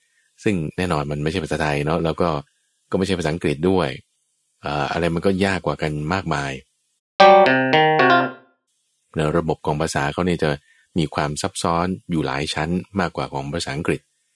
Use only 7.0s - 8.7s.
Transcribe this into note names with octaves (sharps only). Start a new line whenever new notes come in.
F#3 G3 G4
C3
D#3
C3 F#4
F4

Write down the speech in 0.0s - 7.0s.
ซึ่งแน่นอนมันไม่ใช่ภาษาไทยเนาะแล้วก็ก็ไม่ใช่ภาษาอังกฤษด้วยอ่าอะไรมันก็ยากกว่ากันมากมาย